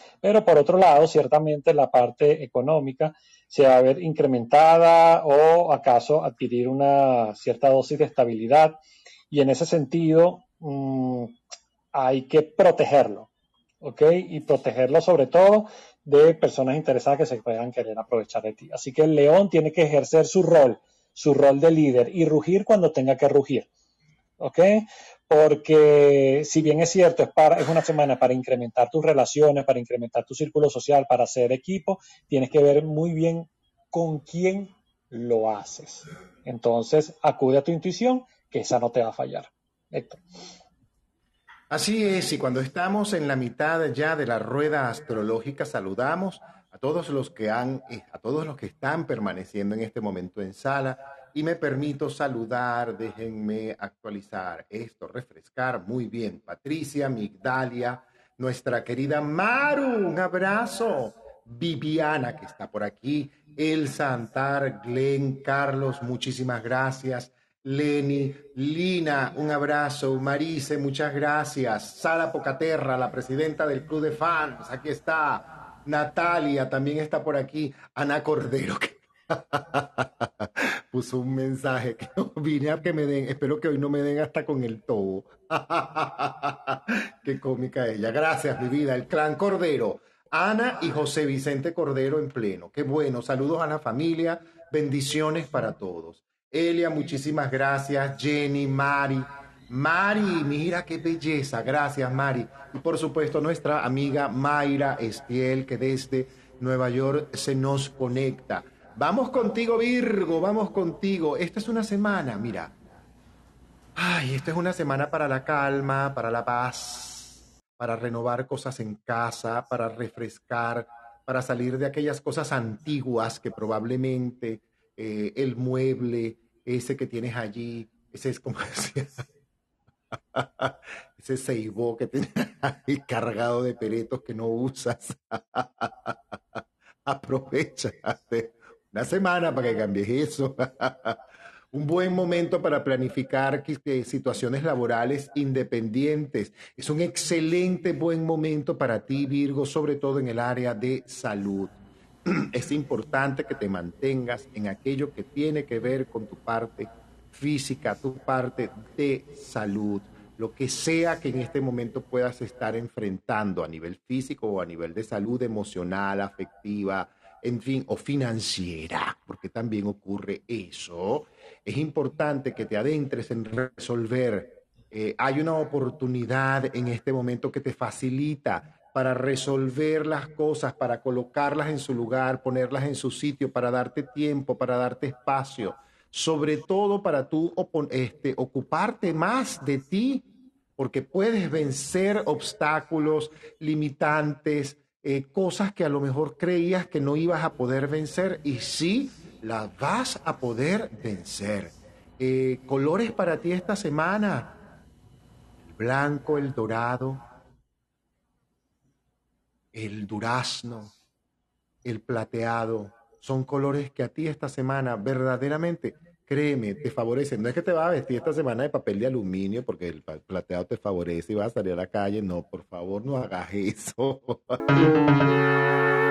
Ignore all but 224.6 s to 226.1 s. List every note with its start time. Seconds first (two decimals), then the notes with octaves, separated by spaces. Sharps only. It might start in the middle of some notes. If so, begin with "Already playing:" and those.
Already playing: C#4 E4 A4
224.69 C#3
224.76 E3
224.81 D#3
224.95 D3
225.08 C#3
225.20 C#3 C#4 F#4 A4